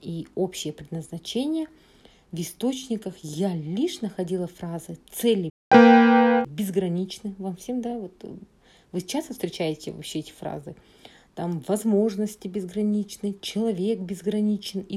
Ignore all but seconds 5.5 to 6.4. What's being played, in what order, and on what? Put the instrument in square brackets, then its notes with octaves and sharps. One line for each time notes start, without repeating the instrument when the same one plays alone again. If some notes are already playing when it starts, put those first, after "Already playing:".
[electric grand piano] A#3 B4 G5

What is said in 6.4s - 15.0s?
безграничны». Вам всем, да, вот вы часто встречаете вообще эти фразы? Там возможности безграничны, человек безграничен и